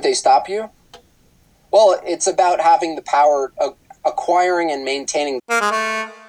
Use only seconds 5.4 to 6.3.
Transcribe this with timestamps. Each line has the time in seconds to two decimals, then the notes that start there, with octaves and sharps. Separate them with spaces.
5.50 A#3
5.61 G#3
5.71 A3